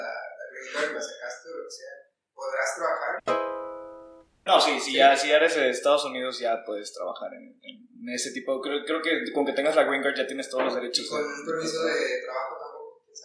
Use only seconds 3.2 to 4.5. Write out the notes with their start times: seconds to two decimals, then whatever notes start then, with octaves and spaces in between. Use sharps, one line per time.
3.28 E4 G#4 B4 C5 D#5 E5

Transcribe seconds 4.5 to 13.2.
No, sí, si, ya, si eres de Estados Unidos ya puedes trabajar en, en ese tipo. Creo, creo que con que tengas la green card ya tienes todos los derechos. ¿Y con un permiso de trabajo también?